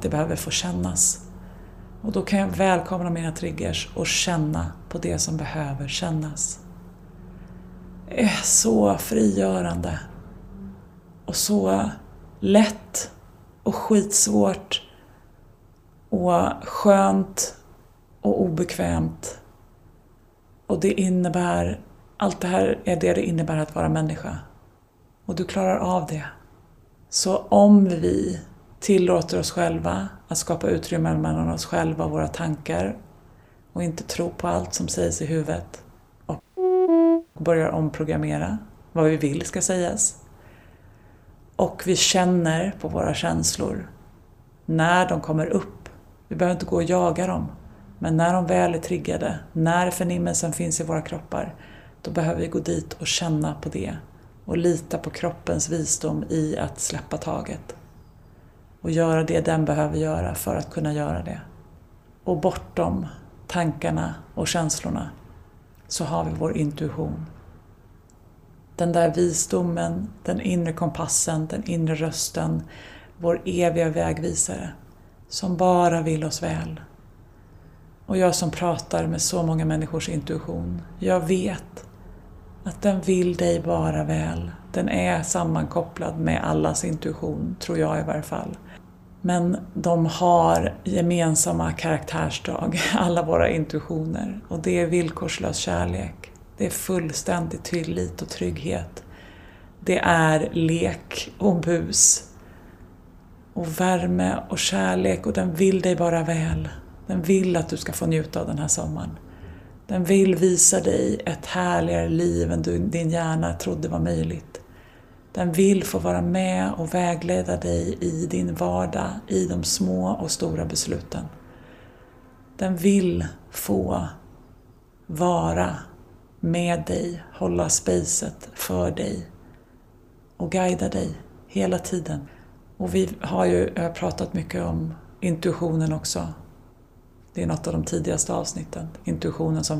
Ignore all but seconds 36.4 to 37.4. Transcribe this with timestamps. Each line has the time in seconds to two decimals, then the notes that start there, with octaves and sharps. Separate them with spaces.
36.58 F#4
36.88 E4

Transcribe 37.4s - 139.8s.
börjar omprogrammera vad vi vill ska sägas. Och vi känner på våra känslor när de kommer upp. Vi behöver inte gå och jaga dem. Men när de väl är triggade, när förnimmelsen finns i våra kroppar, då behöver vi gå dit och känna på det och lita på kroppens visdom i att släppa taget. Och göra det den behöver göra för att kunna göra det. Och bortom tankarna och känslorna så har vi vår intuition. Den där visdomen, den inre kompassen, den inre rösten vår eviga vägvisare, som bara vill oss väl. Och jag som pratar med så många människors intuition, jag vet att den vill dig bara väl. Den är sammankopplad med allas intuition, tror jag i varje fall. Men de har gemensamma karaktärsdrag, alla våra intuitioner. Och det är villkorslös kärlek. Det är fullständig tillit och trygghet. Det är lek och bus. Och värme och kärlek och den vill dig bara väl. Den vill att du ska få njuta av den här sommaren. Den vill visa dig ett härligare liv än du, din hjärna trodde var möjligt. Den vill få vara med och vägleda dig i din vardag, i de små och stora besluten. Den vill få vara med dig, hålla spacet för dig och guida dig hela tiden. Och vi har ju pratat mycket om intuitionen också. Det är något av de tidigaste avsnitten, intuitionen som